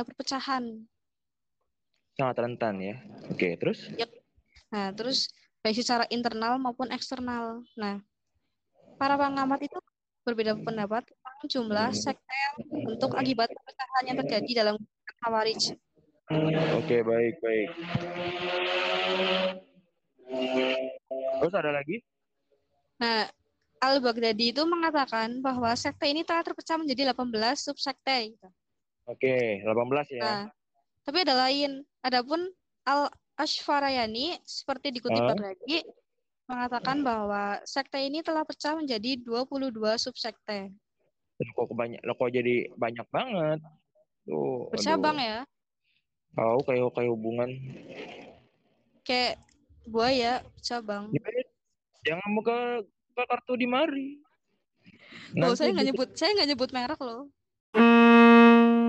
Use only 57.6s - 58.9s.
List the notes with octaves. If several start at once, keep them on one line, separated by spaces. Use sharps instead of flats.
A#3